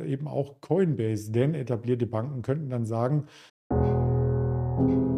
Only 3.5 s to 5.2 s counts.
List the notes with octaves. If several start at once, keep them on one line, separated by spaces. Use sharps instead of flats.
E1 E2 B2 G#3
F2 C3 E3 G#3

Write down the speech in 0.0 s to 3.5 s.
eben auch Coinbase, denn etablierte Banken könnten dann sagen,